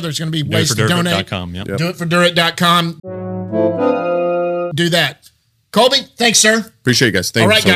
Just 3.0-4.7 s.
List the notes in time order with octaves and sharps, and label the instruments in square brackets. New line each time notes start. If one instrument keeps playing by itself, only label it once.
[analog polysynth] G#2 F#3
[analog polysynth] G#2 [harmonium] F3 A3 E4
[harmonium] C4 D4 B4 [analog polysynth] F5 D#6 F6
[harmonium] F3